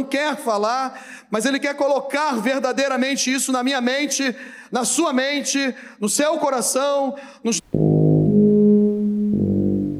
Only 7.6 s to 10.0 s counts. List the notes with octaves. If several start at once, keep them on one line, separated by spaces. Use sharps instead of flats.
G#1
G#3
G1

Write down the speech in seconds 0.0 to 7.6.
quer falar, mas ele quer colocar verdadeiramente isso na minha mente, na sua mente, no seu coração, nos